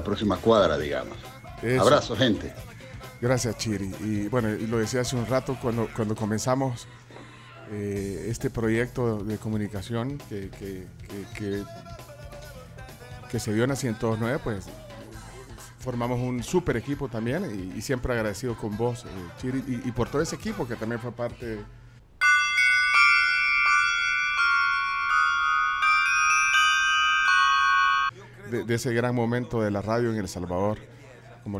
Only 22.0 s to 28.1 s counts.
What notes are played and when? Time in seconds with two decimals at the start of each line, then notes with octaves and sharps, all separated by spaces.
22.21 D6 F#6 C7
22.58 C#7
22.94 D6 F6 D7
23.66 D6 F#6
24.37 C#6 F6
25.09 D#6 F#6
25.82 D#6 G6 D7
26.06 D#7
26.30 E7
26.53 D#6 G6 F#7
27.25 C#6 F#6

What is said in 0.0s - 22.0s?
próxima cuadra, digamos. Eso. Abrazo, gente. Gracias, Chiri. Y bueno, lo decía hace un rato cuando, cuando comenzamos eh, este proyecto de comunicación que, que, que- que- que se dio en la 109, pues formamos un super equipo también y, y siempre agradecido con vos, eh, Chiri, y, y por todo ese equipo que también fue parte